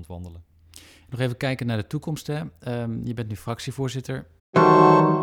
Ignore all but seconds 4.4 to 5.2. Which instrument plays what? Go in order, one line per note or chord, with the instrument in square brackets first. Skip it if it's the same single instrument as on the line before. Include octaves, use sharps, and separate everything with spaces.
[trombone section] D#3 F#3 [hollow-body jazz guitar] E3 G3 [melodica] A3 C5 C#6 [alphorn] F#4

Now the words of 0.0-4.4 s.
wandelen. Nog even kijken naar de toekomst. Hè. Ehm, je bent nu fractievoorzitter,